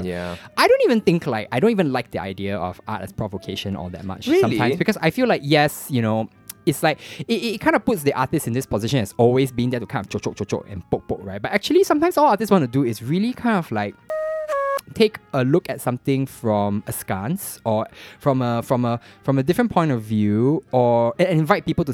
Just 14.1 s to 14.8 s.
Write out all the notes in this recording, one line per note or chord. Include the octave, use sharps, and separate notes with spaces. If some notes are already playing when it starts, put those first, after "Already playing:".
Already playing: D#5
D#5
C#5